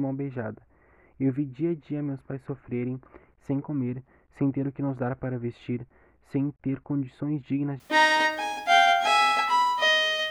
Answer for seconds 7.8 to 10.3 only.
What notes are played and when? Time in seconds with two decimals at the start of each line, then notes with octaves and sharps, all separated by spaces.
7.91 D#4 A#5
8.38 G#5
8.67 F5 G5
9.01 E5 G#5
9.50 B5
9.79 D#5